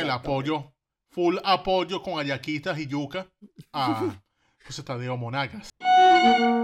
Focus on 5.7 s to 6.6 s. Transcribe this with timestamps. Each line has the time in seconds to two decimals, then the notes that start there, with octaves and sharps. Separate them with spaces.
5.84 F#5
5.96 F#4
6.09 F4
6.23 A#3
6.36 A#3